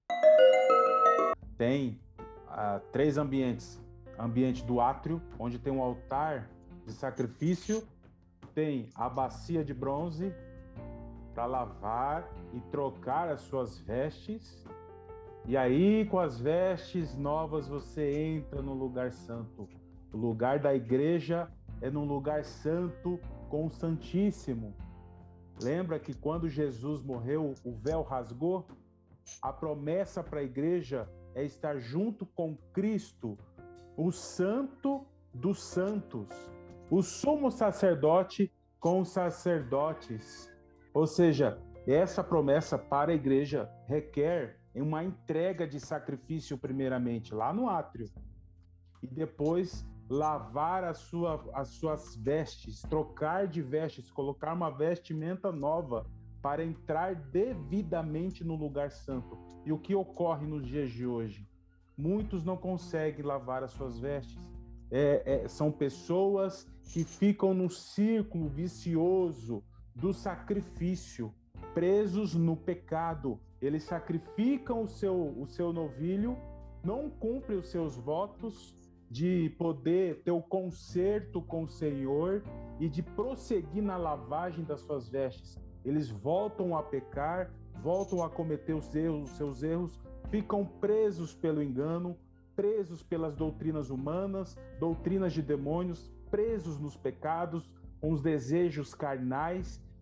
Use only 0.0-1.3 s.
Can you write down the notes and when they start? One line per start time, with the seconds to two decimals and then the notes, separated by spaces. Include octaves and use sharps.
0.10 F5
0.23 D#5
0.38 C5
0.53 F#5
0.70 A#4
0.86 A#4
1.06 E5
1.19 G4